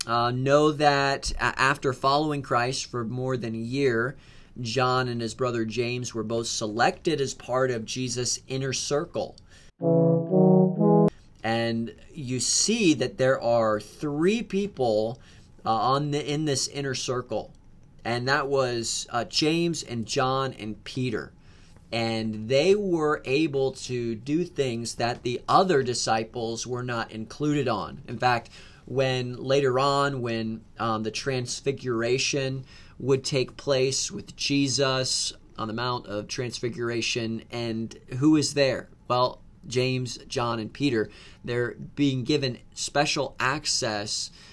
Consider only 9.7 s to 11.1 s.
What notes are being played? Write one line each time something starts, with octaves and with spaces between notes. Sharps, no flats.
C#3 E3
D#3 F#3
E3 G#3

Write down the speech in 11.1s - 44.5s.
And you see that there are three people uh, on the, in this inner circle, and that was uh, James and John and Peter and they were able to do things that the other disciples were not included on. In fact, when later on, when um, the transfiguration would take place with Jesus on the Mount of Transfiguration, and who is there? Well, James, John, and Peter. They're being given special access